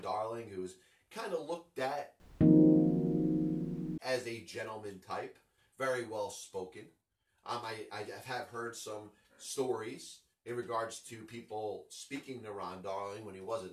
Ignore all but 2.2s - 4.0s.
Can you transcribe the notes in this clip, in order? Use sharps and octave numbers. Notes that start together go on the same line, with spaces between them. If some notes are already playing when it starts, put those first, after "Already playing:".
D#3 F3 F#3 A#3 C4 D#4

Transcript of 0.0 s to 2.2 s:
Darling, who's kind of looked at